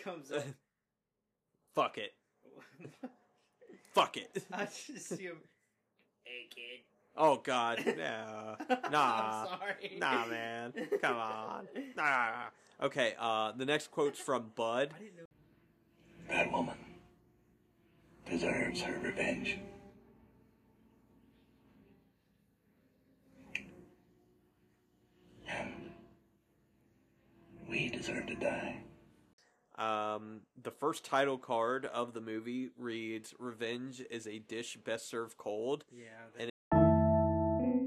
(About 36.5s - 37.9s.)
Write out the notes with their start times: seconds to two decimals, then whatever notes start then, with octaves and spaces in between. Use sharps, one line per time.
36.72 F2 D#3 A3 E4 E5 A5
37.59 B3 C4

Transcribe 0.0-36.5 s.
Comes up. Fuck it, fuck it. I just see him. Hey kid. Oh God, nah, nah, I'm sorry. nah, man, come on, nah. Okay, uh, the next quote's from Bud. I didn't know. That woman deserves her revenge. And we deserve to die. Um, the first title card of the movie reads "Revenge is a dish best served cold." Yeah. and